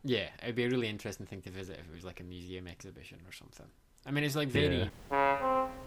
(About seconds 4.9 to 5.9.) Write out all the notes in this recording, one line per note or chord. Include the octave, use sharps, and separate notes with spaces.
C#3
C4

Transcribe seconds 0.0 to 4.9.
yeah, it'd be a really interesting thing to visit if it was like a museum exhibition or something. I mean, it's like very, Yeah.